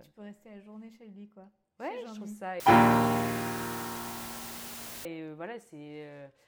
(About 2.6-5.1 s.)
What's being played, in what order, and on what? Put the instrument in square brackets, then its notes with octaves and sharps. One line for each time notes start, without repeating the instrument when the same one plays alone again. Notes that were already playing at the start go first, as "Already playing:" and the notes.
[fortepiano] A#1 D#2 A#2 F4 G5 B5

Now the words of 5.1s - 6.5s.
Et euh, voilà, c'est.